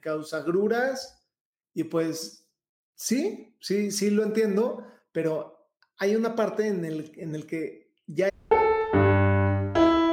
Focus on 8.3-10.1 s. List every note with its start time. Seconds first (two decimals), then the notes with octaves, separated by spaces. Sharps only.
8.51 A4
8.93 G2
9.75 E4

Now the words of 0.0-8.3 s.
causa agruras y pues sí, sí, sí lo entiendo, pero hay una parte en el, en el que ya